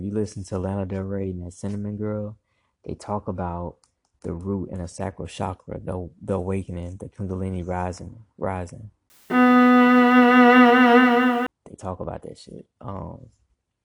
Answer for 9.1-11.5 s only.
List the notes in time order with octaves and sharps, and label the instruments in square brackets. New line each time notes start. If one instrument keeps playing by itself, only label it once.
[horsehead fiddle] B3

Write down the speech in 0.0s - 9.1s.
You listen to Lana Del Rey and that cinnamon girl. They talk about the root and the sacral chakra, the the awakening, the Kundalini rising, rising.